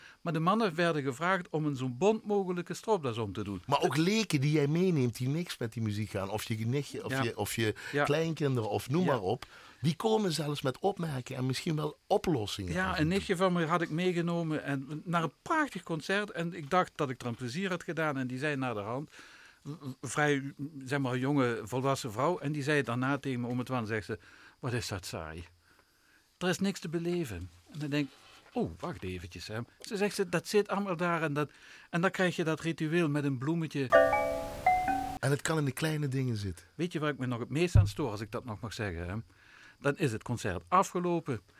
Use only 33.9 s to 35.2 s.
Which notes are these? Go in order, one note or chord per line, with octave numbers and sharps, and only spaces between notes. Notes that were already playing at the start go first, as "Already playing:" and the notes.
C#4 C5 D5 E5 D6
G#5
F#5
C#4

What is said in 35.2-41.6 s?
En het kan in de kleine dingen zitten. Weet je waar ik me nog het meest aan stoor, als ik dat nog mag zeggen? Hè? Dan is het concert afgelopen,